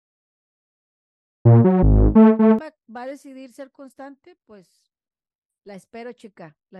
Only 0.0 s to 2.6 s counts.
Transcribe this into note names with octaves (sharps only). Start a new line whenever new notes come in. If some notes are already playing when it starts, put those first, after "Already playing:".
A#2
F#3
G#1
A3
A3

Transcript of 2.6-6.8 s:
va, va, a decidir ser constante, pues la espero, chica, la